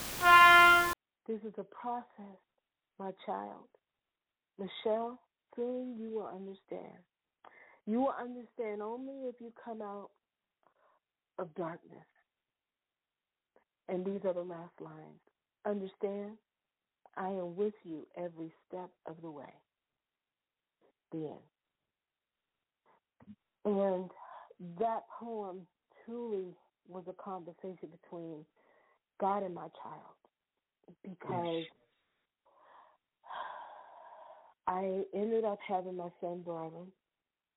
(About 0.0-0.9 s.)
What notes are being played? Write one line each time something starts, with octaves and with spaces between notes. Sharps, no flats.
F4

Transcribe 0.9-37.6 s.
This is a process, my child. Michelle, soon you will understand. You will understand only if you come out of darkness. And these are the last lines. Understand? I am with you every step of the way. The end. And that poem truly was a conversation between God and my child because I ended up having my son Brialan.